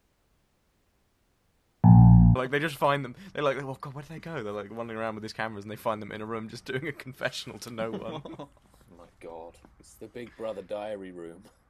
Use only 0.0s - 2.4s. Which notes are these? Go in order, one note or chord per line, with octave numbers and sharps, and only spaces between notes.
A#1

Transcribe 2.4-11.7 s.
Like they just find them. They're like, oh god, where did they go? They're like wandering around with these cameras, and they find them in a room just doing a confessional to no one. Oh my god. It's the Big Brother diary room.